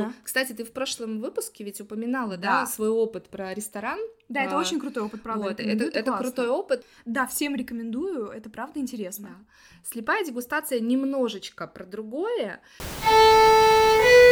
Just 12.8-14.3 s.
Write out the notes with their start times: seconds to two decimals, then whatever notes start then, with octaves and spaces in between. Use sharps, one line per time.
13.05 A4
14.01 B4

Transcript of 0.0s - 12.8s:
Да. Кстати, ты в прошлом выпуске ведь упоминала, да, да свой опыт про ресторан. Да, это а, очень крутой опыт, правда. Вот, это, это, это крутой опыт. Да, всем рекомендую, это правда интересно. Да. Слепая дегустация немножечко про другое.